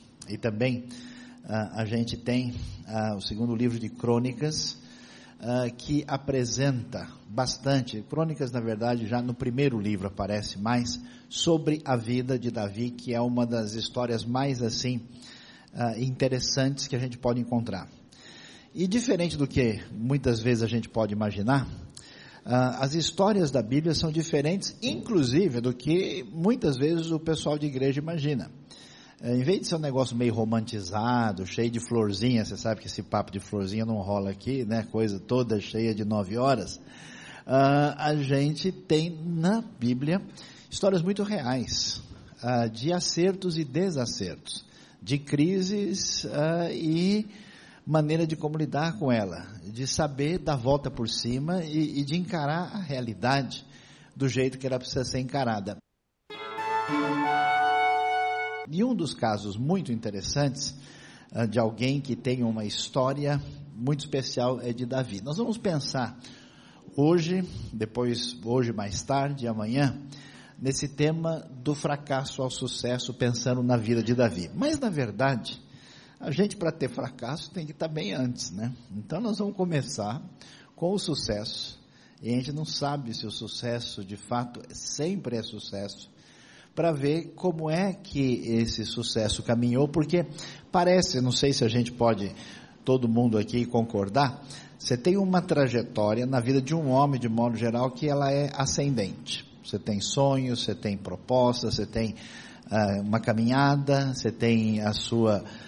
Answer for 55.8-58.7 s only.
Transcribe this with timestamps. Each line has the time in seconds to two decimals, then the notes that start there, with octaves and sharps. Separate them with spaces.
56.30 A2 G#4
56.58 A2 A5
56.88 C#3 A3 C#4
57.24 A2 F#5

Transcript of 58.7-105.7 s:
E um dos casos muito interessantes de alguém que tem uma história muito especial é de Davi. Nós vamos pensar hoje, depois, hoje mais tarde, amanhã, nesse tema do fracasso ao sucesso, pensando na vida de Davi. Mas na verdade, a gente para ter fracasso tem que estar tá bem antes, né? Então nós vamos começar com o sucesso. E a gente não sabe se o sucesso de fato sempre é sucesso para ver como é que esse sucesso caminhou, porque parece, não sei se a gente pode, todo mundo aqui concordar, você tem uma trajetória na vida de um homem, de modo geral, que ela é ascendente. Você tem sonhos, você tem propostas, você tem uh, uma caminhada, você tem a sua